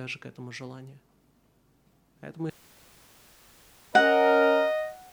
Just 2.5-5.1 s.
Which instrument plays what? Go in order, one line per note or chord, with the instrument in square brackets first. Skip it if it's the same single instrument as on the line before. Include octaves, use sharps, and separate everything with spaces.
[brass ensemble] C#4 A#4 [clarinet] D#5 [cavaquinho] F#5